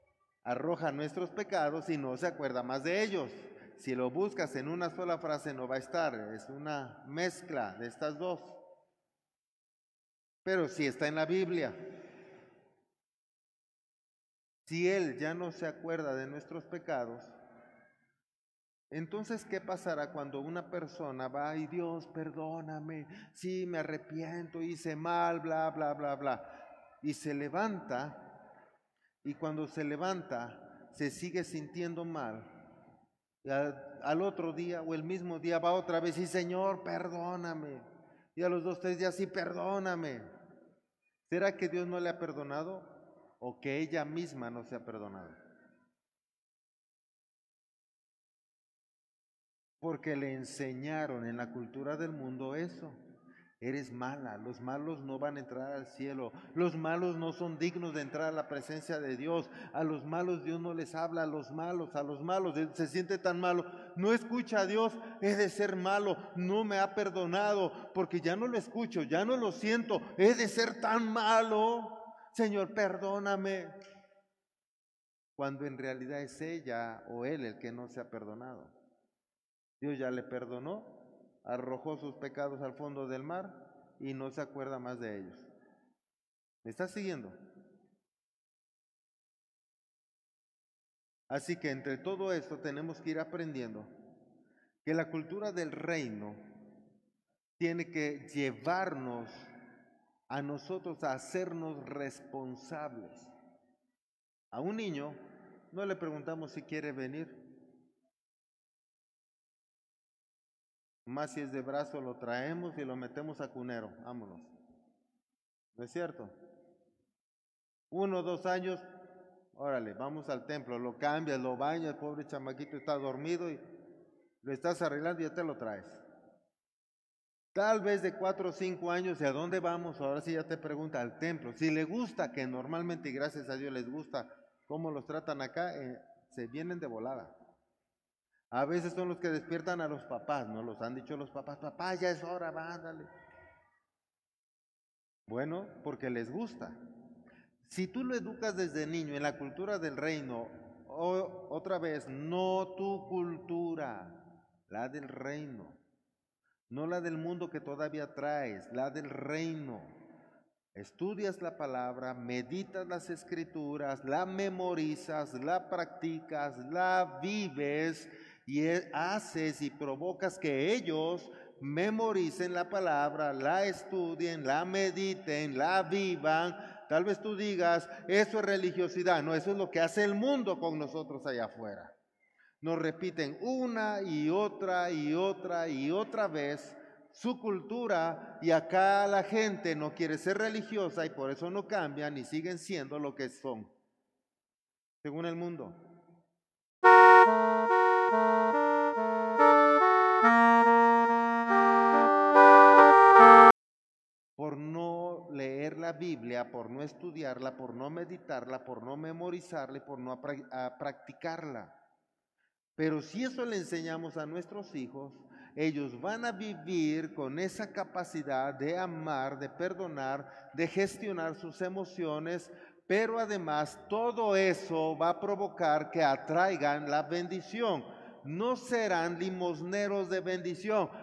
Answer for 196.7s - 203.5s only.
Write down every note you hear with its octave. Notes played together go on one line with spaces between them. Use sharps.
F#4 A#4
A3
F#4
A3
D4
A3
D4 A4
F#4
A#3 A#4
A#3
A#3
G4
D4
G4 B4
G4 A#4
A#4
A#3 A4